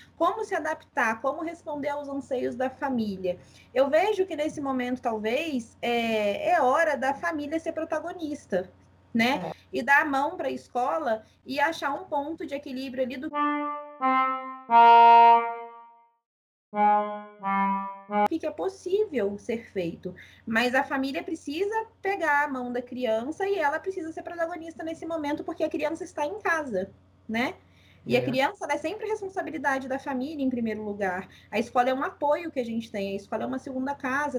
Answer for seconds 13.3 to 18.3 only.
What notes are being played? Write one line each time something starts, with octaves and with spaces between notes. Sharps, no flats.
D4
C4
A#3
G#3
G3
G#3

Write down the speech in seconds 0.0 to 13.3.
Como se adaptar, como responder aos anseios da família. Eu vejo que nesse momento, talvez, é, é hora da família ser protagonista, né? É. E dar a mão para a escola e achar um ponto de equilíbrio ali do